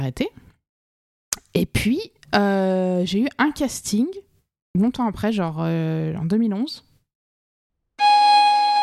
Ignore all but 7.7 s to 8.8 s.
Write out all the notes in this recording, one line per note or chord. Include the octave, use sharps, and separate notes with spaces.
G#5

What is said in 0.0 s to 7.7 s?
arrêté. Et puis, j'ai eu un casting, longtemps après, genre en 2011.